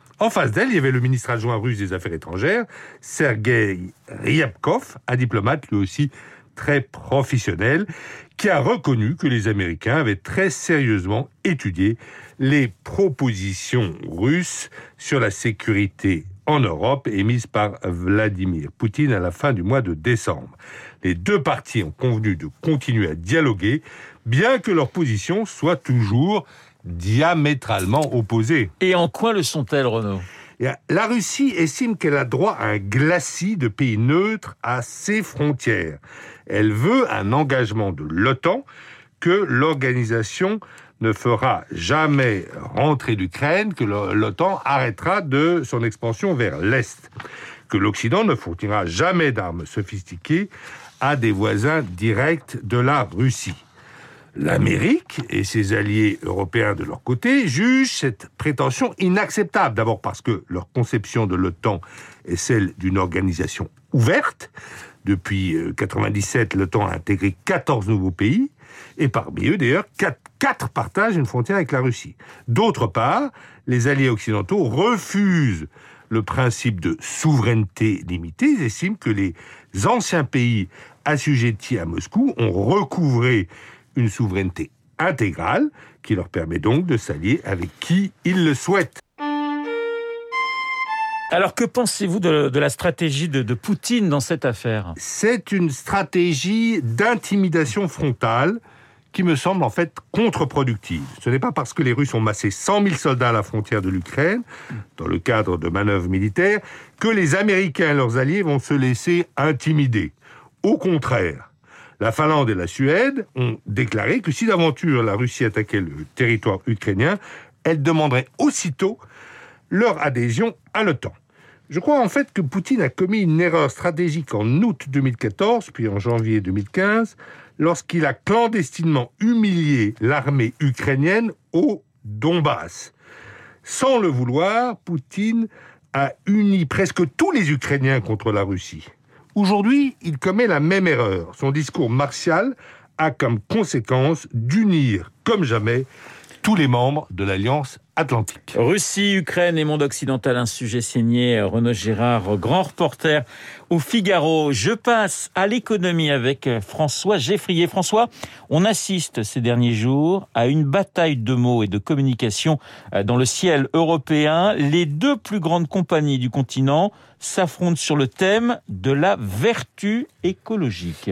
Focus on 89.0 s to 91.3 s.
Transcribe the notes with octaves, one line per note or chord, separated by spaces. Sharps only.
D4
A#4
C6
A5